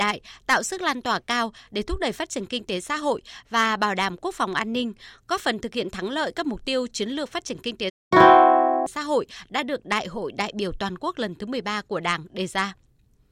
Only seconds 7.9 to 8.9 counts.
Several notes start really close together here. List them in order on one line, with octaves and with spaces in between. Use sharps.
F#4 E4 C4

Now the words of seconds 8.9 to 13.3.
xã hội đã được Đại hội đại biểu toàn quốc lần thứ 13 của Đảng đề ra.